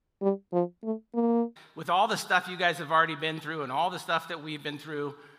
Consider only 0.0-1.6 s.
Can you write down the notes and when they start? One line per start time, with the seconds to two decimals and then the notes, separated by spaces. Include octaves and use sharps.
0.22 G3
0.53 F3
0.84 A3
1.15 A#3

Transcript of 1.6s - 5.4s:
with all the stuff you guys have already been through and all the stuff that we've been through,